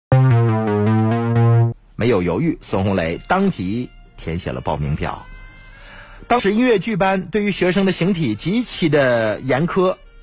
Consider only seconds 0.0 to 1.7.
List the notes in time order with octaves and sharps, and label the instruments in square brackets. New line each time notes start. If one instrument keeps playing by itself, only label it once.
[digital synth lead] C3
A#2
A2
G#2
A2
A#2
A#2